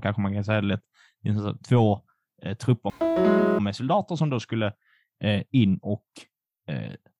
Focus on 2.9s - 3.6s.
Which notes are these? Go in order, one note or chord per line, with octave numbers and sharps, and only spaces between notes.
E4
F#3
G#3
G#3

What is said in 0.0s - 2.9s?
kanske man kan säga det lätt. Liksom så Två eh, trupper